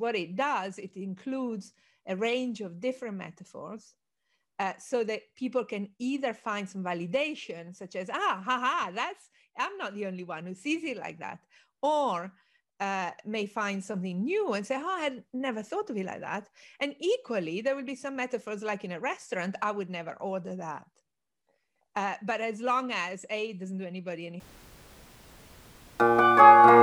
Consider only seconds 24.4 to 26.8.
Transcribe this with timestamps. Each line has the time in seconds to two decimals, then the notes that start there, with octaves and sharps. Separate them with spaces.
26.00 A#2
26.18 F#5 D6
26.37 G#4 C#5
26.64 A#2 A#3